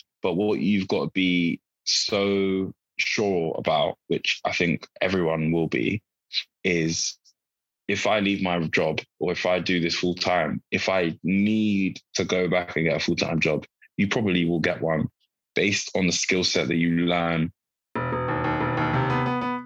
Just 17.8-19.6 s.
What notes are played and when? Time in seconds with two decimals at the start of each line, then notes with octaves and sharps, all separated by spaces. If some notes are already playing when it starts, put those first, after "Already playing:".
17.96 E1
18.12 E1
18.28 D#2
18.44 D#2
18.60 E1
18.77 D#2
18.93 C3
19.10 B3
19.26 B3
19.41 B3